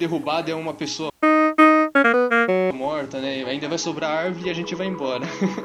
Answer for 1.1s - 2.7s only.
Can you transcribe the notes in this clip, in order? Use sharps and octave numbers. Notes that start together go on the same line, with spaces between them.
D#4
D#4
C#4
A#3
B3
A#3
F#3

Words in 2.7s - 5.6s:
morta, né? Ainda vai sobrar árvore e a gente vai embora.